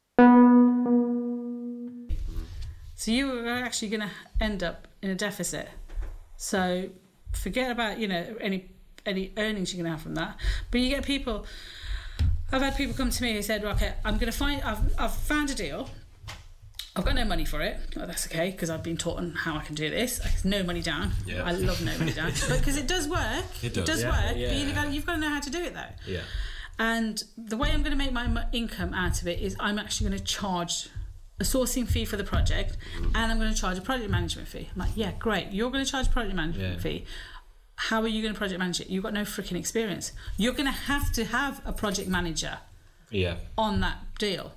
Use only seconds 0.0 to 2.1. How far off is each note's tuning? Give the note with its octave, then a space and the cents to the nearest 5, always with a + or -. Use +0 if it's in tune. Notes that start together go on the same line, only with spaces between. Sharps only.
B3 -15
B3 -45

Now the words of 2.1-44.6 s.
Mm. So you are actually going to end up in a deficit. So forget about you know any any earnings you're going to have from that. But you get people. I've had people come to me who said, "Okay, I'm going to find. I've I've found a deal." I've got no money for it. But that's okay because I've been taught on how I can do this. It's no money down. Yeah. I love no money down, but because it does work. It does. Yeah, work. yeah. But you've got, you've got to know how to do it though. Yeah. And the way I'm going to make my income out of it is I'm actually going to charge a sourcing fee for the project mm. and I'm going to charge a project management fee. I'm like, yeah, great. You're going to charge a project management Yeah. fee. How are you going to project manage it? You've got no freaking experience. You're going to have to have a project manager Yeah. on that deal.